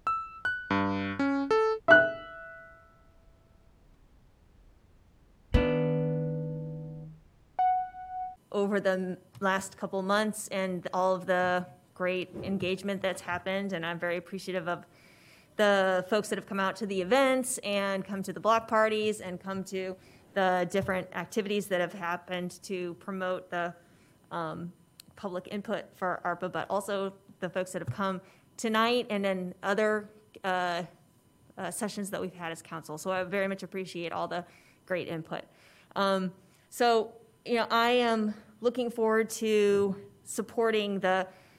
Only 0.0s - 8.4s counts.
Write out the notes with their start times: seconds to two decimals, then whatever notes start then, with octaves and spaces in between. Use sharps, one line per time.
0.07 E6
0.45 F#6
0.70 G2
1.19 C#4
1.51 A4
1.88 E5 F#6
5.54 D#3 B3 D4
7.59 F#5